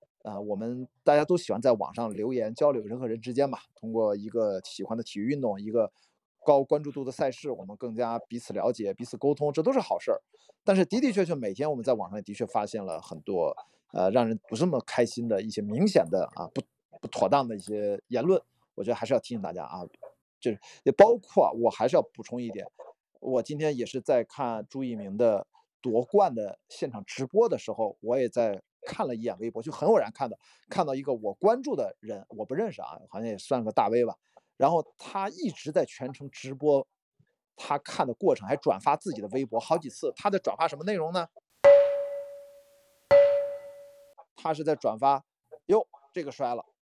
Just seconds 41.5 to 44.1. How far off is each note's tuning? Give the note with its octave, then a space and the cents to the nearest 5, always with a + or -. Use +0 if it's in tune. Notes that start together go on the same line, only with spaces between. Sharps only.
C#5 +40
C#5 +45